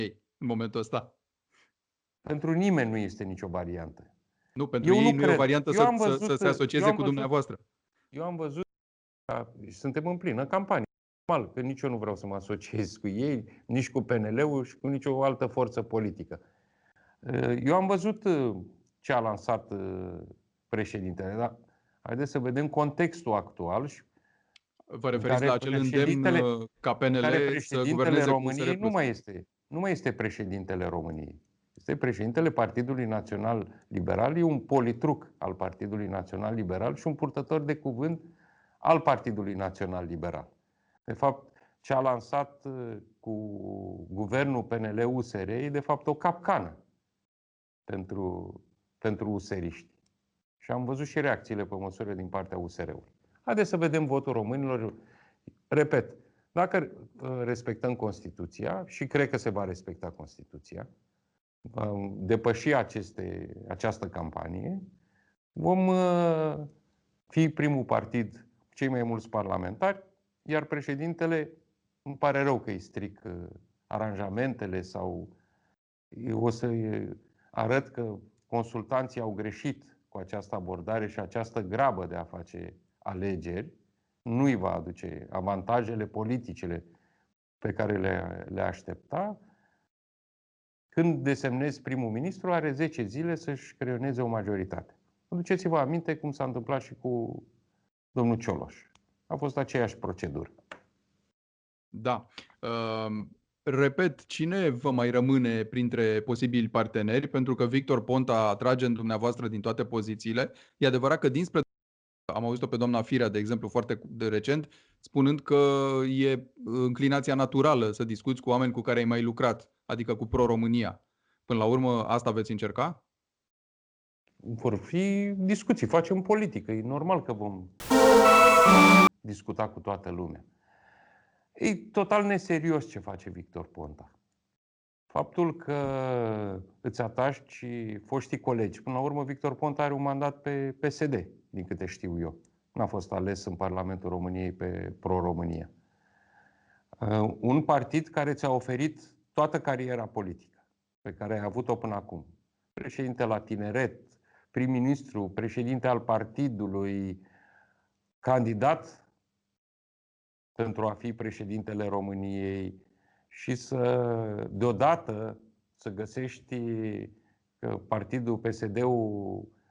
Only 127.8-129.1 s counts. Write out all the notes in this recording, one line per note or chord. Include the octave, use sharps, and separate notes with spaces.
A3 C4 A#4
B4 E5 C#6 E6
F#3 G#3 D4 D6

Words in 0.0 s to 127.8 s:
ei în momentul ăsta. Pentru nimeni nu este nicio variantă. Nu, pentru Eu ei nu nu, e o cred. variantă Eu să, am să, văzut- să se eu asocieze am cu văzut- dumneavoastră. Eu am văzut, că suntem în plină campanie. Normal, că nici eu nu vreau să mă asociez cu ei, nici cu PNL-ul și cu nicio altă forță politică. Eu am văzut uh, ce a lansat uh, președintele, dar haideți să vedem contextul actual și Vă referiți care la acel îndemn președintele- uh, ca PNL care să președintele guverneze cu României USR+. nu mai este. Nu mai este președintele României. Este președintele Partidului Național Liberal, e un politruc al Partidului Național Liberal și un purtător de cuvânt al Partidului Național Liberal. De fapt, ce a lansat uh, cu guvernul PNL-USR e de fapt o capcană pentru, pentru useriști. Și am văzut și reacțiile pe măsură din partea USR-ului. Haideți să vedem votul românilor. Repet, dacă uh, respectăm Constituția și cred că se va respecta Constituția, vom depăși aceste, această campanie, vom uh, fi primul partid cu cei mai mulți parlamentari, iar președintele, îmi pare rău că îi stric uh, aranjamentele sau o să arăt că consultanții au greșit cu această abordare și această grabă de a face alegeri, nu îi va aduce avantajele politicele pe care le, le aștepta. Când desemnezi primul ministru, are 10 zile să-și creioneze o majoritate. Aduceți-vă aminte cum s-a întâmplat și cu domnul Cioloș. A fost aceeași procedură. Da. Uh, repet, cine vă mai rămâne printre posibili parteneri? Pentru că Victor Ponta atrage în dumneavoastră din toate pozițiile. E adevărat că dinspre am auzit-o pe doamna Firea, de exemplu, foarte de recent, spunând că e înclinația naturală să discuți cu oameni cu care ai mai lucrat, adică cu Pro-România. Până la urmă, asta veți încerca? Vor fi discuții, facem politică. E normal că vom